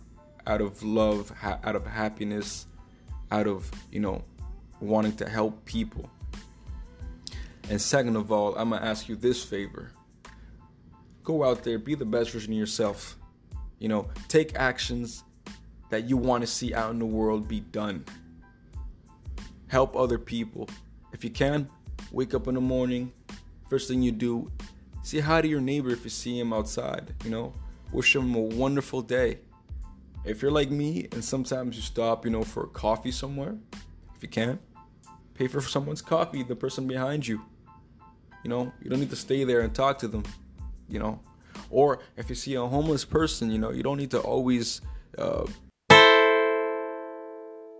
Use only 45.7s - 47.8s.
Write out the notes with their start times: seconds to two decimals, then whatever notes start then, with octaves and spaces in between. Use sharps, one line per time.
45.90 E4 A4 C5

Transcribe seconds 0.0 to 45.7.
out of love, ha- out of happiness, out of, you know, wanting to help people. And second of all, I'm going to ask you this favor. Go out there, be the best version of yourself. You know, take actions that you want to see out in the world be done. Help other people. If you can, wake up in the morning, first thing you do, say hi to your neighbor if you see him outside, you know, wish him a wonderful day. If you're like me and sometimes you stop, you know, for coffee somewhere, if you can, pay for someone's coffee, the person behind you. You know, you don't need to stay there and talk to them, you know. Or if you see a homeless person, you know, you don't need to always uh,